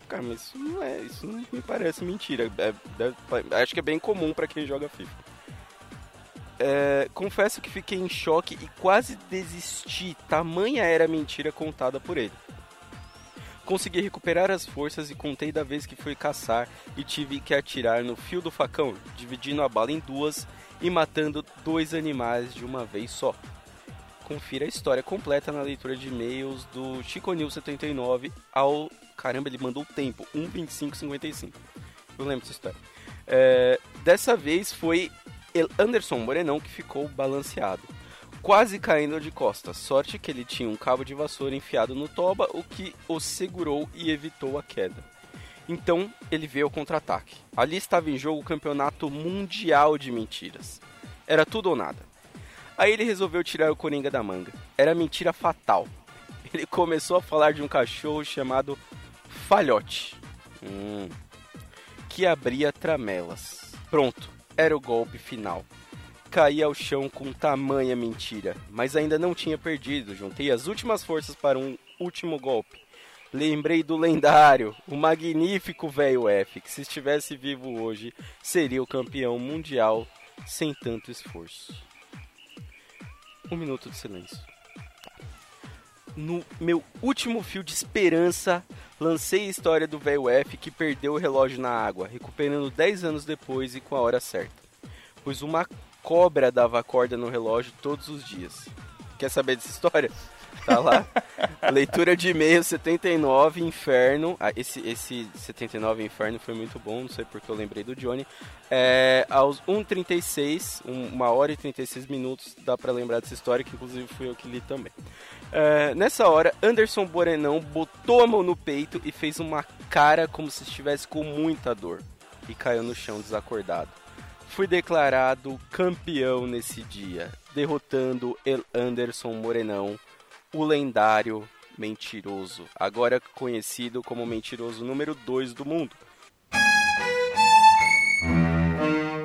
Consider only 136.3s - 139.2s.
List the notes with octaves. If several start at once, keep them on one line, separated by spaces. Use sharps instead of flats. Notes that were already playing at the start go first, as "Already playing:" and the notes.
G#5
B4
A5
C#7
E2
D#3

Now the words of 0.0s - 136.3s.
Cara, mas isso não é, isso não me parece mentira. É- deve- acho que é bem comum pra quem joga FIFA. É, confesso que fiquei em choque e quase desisti, tamanha era a mentira contada por ele. Consegui recuperar as forças e contei da vez que fui caçar e tive que atirar no fio do facão, dividindo a bala em duas e matando dois animais de uma vez só. Confira a história completa na leitura de e-mails do Chico News 79 ao. Caramba, ele mandou o tempo, 1,2555. Eu lembro dessa história. É, dessa vez foi Anderson Morenão que ficou balanceado quase caindo de costas. Sorte que ele tinha um cabo de vassoura enfiado no toba, o que o segurou e evitou a queda. Então ele veio ao contra-ataque. Ali estava em jogo o campeonato mundial de mentiras. Era tudo ou nada. Aí ele resolveu tirar o Coringa da manga. Era mentira fatal. Ele começou a falar de um cachorro chamado Falhote. Hum. que abria tramelas. Pronto, era o golpe final. Caí ao chão com tamanha mentira, mas ainda não tinha perdido. Juntei as últimas forças para um último golpe. Lembrei do lendário, o magnífico velho F, que se estivesse vivo hoje seria o campeão mundial sem tanto esforço. Um minuto de silêncio. No meu último fio de esperança, lancei a história do velho F que perdeu o relógio na água, recuperando 10 anos depois e com a hora certa. Pois uma cobra dava corda no relógio todos os dias. Quer saber dessa história? Tá lá. Leitura de e-mail 79, Inferno. Ah, esse, esse 79 Inferno foi muito bom, não sei porque eu lembrei do Johnny. É, aos 1h36, um, uma hora e 36 minutos, dá pra lembrar dessa história, que inclusive fui eu que li também. É, nessa hora, Anderson Borenão botou a mão no peito e fez uma cara como se estivesse com muita dor. E caiu no chão desacordado. Fui declarado campeão nesse dia, derrotando El Anderson Morenão, o lendário mentiroso, agora conhecido como mentiroso número 2 do mundo,